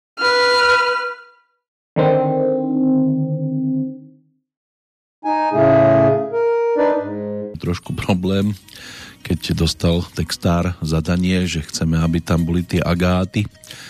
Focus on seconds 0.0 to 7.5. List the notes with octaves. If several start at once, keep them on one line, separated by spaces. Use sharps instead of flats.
B4 F6
D3 D#3 C4
D#4 G#5
A2 C#3 A3 G#4
A#4
D4 D#4 B4 D5
G#2